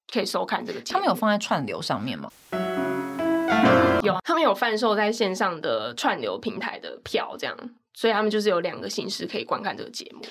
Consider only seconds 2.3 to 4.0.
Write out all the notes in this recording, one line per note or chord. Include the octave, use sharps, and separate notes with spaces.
F#3 E5
C#3
E4
A3 F5 F#5
F#2 A#2 E4 C5 D5 E6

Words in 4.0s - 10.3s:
有，他们有贩售在线上的串流平台的票，这样，所以他们就是有两个形式可以观看这个节目。